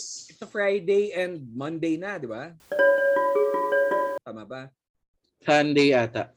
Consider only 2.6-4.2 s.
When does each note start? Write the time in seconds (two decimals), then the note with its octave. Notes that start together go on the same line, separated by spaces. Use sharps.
2.72 D5
2.79 F4 C#5
2.98 C#5
3.16 F4
3.35 G#4
3.54 F4
3.72 C#5
3.91 F4 D5